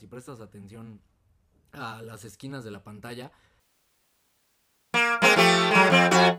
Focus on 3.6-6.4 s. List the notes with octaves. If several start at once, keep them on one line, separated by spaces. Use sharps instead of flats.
A#3
G#3 A#3 C4
F3 A3 G4
F#3 G#3
F2 C4
F2 F#4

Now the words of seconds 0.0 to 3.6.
Si prestas atención a las esquinas de la pantalla,